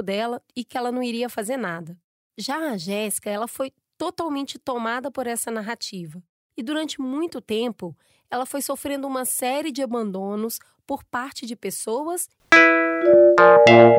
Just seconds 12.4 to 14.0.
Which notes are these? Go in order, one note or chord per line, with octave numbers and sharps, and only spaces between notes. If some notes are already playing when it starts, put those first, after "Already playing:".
E4 B4
F4 D5
F3 A#4 D5 G#5
A#2 E5 F5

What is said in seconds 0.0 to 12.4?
dela e que ela não iria fazer nada. Já a Jéssica, ela foi totalmente tomada por essa narrativa. E durante muito tempo, ela foi sofrendo uma série de abandonos por parte de pessoas